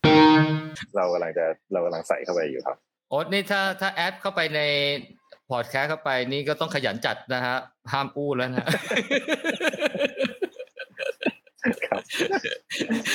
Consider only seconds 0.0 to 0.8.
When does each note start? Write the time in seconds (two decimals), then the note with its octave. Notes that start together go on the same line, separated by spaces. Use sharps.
0.05 D#3